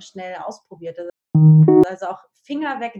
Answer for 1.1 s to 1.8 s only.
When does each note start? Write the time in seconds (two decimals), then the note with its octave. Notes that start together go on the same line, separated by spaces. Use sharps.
1.35 D#3
1.68 D#4 F#4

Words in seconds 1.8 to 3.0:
Also auch Finger weg